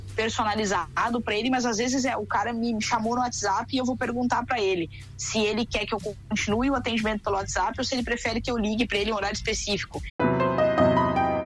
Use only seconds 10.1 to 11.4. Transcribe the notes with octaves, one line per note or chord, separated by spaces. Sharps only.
E2 C3 F#3 B4
C5
D#5
E2 C3 F#3 D#5
B5
G5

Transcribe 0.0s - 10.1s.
personalizado para ele, mas às vezes é o cara me chamou no WhatsApp e eu vou perguntar para ele se ele quer que eu continue o atendimento pelo WhatsApp ou se ele prefere que eu ligue para ele em horário específico.